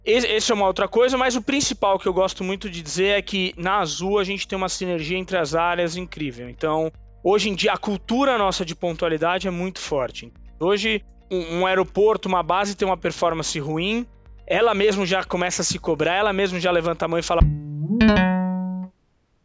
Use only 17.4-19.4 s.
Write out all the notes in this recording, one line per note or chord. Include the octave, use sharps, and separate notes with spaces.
D3
B3
A3
G#3
F#3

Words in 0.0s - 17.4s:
esse é uma outra coisa, mas o principal que eu gosto muito de dizer é que na Azul a gente tem uma sinergia entre as áreas incrível. Então, hoje em dia a cultura nossa de pontualidade é muito forte. Hoje, um, um aeroporto, uma base tem uma performance ruim, ela mesmo já começa a se cobrar, ela mesmo já levanta a mão e fala,